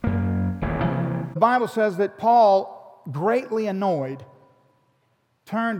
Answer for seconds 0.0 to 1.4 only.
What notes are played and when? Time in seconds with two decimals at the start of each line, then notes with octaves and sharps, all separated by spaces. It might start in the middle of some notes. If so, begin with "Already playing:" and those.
0.04 F#2 A#3
0.62 D#1 A1 E2 A#2
0.83 C3 E3 F3 A#3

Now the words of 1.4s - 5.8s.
Bible says that Paul, greatly annoyed, turned